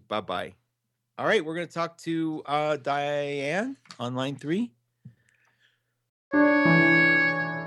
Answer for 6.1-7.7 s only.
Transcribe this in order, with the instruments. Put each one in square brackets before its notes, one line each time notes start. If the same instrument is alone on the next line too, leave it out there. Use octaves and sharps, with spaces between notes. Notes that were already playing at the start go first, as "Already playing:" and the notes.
[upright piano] D4 [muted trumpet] C#5
[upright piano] E3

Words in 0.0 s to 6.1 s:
Bye bye. All right, we're going to talk to uh, Diane on line three.